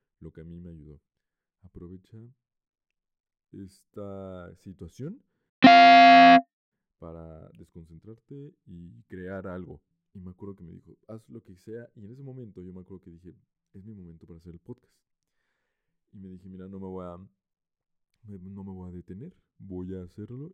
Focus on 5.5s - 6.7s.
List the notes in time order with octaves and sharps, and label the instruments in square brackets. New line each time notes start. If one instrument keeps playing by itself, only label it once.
[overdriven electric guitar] C4 F5